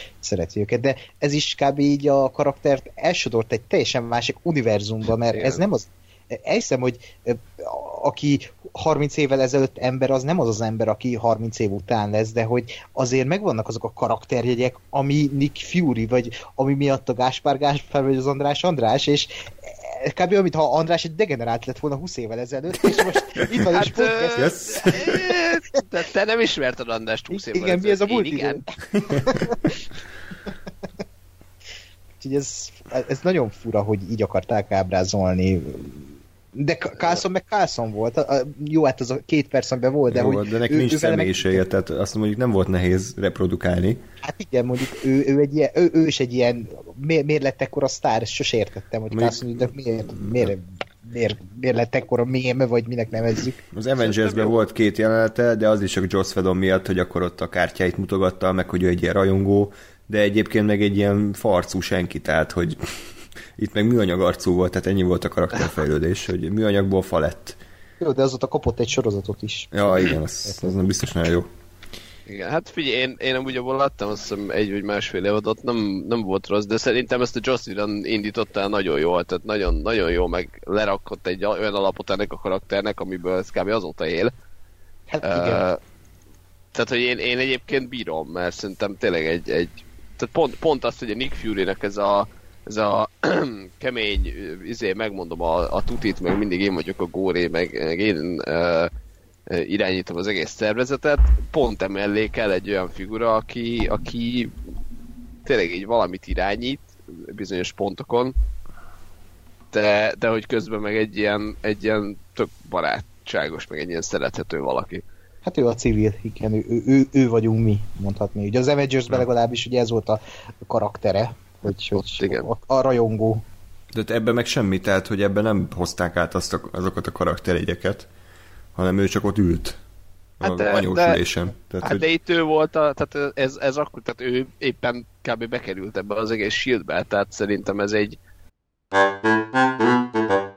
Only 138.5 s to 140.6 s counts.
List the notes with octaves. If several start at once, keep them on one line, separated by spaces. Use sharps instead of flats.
G2
A2
C3
A2
B2
A2
G2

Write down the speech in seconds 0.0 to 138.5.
szereti őket. De ez is kb. így a karaktert elsodort egy teljesen másik univerzumba, mert Igen. ez nem az... Elhiszem, hogy aki 30 évvel ezelőtt ember, az nem az az ember, aki 30 év után lesz, de hogy azért megvannak azok a karakterjegyek, ami Nick Fury, vagy ami miatt a Gáspár Gáspár, vagy az András András, és kb. amit ha András egy degenerált lett volna 20 évvel ezelőtt, és most itt van, Hát, podcast, ö, Yes. te, te nem ismerted Andrást 20 évvel igen, mi ez a múlt igen. Úgyhogy ez, ez nagyon fura, hogy így akarták ábrázolni. De Carlson meg Carlson volt. A, a, jó, hát az a két perc, amiben volt, de Jó, hogy de neki ő- nincs ő vele meg- személyisége, tehát azt mondjuk nem volt nehéz reprodukálni. Hát igen, mondjuk ő, ő, egy ilyen, ő, ő is egy ilyen, miért, miért lett ekkora sztár, ezt sose értettem, hogy Mondjuk- Carlson, de miért, miért, miért, miért lett ekkora méme, vagy minek nevezzük. Az Avengersben volt két jelenete, de az is csak Joss Whedon miatt, hogy akkor ott a kártyáit mutogatta, meg hogy ő egy ilyen rajongó, de egyébként meg egy ilyen farcú senki, tehát hogy itt meg műanyag arcú volt, tehát ennyi volt a karakterfejlődés, hogy műanyagból fa lett. Jó, de azóta kapott egy sorozatot is. Ja, igen, az, az nem biztos nagyon jó. Igen, hát figyelj, én, én amúgy abból láttam azt hiszem egy vagy másfél évadot, nem, nem volt rossz, de szerintem ezt a Joss Whedon indította nagyon jól, tehát nagyon, nagyon jó, meg lerakott egy olyan alapot ennek a karakternek, amiből ez kb. azóta él. Hát igen. tehát, hogy én, én egyébként bírom, mert szerintem tényleg egy, egy tehát pont, pont azt, hogy a Nick Fury-nek ez a, ez a kemény, izé, megmondom a, a tutit, meg mindig én vagyok a góré, meg, meg én ö, irányítom az egész szervezetet, pont emellé kell egy olyan figura, aki, aki tényleg így valamit irányít bizonyos pontokon, de, de hogy közben meg egy ilyen, egy ilyen tök barátságos, meg egy ilyen szerethető valaki. Hát ő a civil, igen, ő, ő, ő, ő vagyunk mi, mondhatni. Ugye az Avengers-ben legalábbis ugye ez volt a karaktere, hogy, hogy igen. a, a rajongó. De ebben meg semmi, tehát hogy ebben nem hozták át azt a, azokat a karakterjegyeket, hanem ő csak ott ült. Hát de- a anyósülésen. Tehát, Hát hogy, de itt ő volt, a, tehát ez, ez akkor, tehát ő éppen kb. bekerült ebbe az egész shieldbe, tehát szerintem ez egy